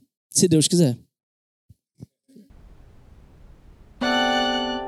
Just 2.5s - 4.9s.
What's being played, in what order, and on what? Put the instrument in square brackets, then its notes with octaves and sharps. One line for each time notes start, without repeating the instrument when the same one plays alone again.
[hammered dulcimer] C3 A4 [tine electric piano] B3 [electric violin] D5 F#6 [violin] F#5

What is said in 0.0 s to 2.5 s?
se Deus quiser.